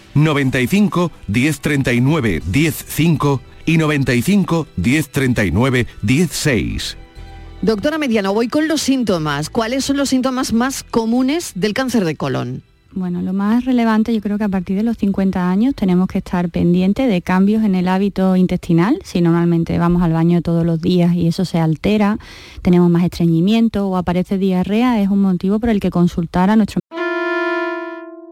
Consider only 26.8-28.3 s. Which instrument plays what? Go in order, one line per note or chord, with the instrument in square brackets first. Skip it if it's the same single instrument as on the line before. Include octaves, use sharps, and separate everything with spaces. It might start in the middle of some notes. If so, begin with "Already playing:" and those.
[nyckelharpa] E4 F4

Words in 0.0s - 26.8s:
95 1039 105 y 95 1039 16. Doctora Mediano, voy con los síntomas. ¿Cuáles son los síntomas más comunes del cáncer de colon? Bueno, lo más relevante yo creo que a partir de los 50 años tenemos que estar pendientes de cambios en el hábito intestinal. Si normalmente vamos al baño todos los días y eso se altera, tenemos más estreñimiento o aparece diarrea, es un motivo por el que consultar a nuestro